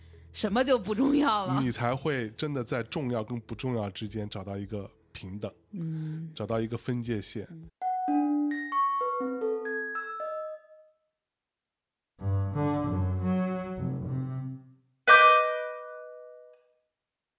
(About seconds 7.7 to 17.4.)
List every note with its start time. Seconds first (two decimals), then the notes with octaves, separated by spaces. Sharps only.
7.82 F#5
8.08 D4
8.51 A#6
8.72 C#6
9.01 B4
9.20 C4
9.41 A4
9.65 G#6
9.95 E6
10.20 D#5
12.20 G2
12.55 D3
12.87 F#2
13.22 F#3
13.77 F1
14.06 C3
15.08 B4 D#5 D6 G6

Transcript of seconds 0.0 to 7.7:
什么就不重要了。你才会真的在重要跟不重要之间找到一个平等，嗯，找到一个分界线。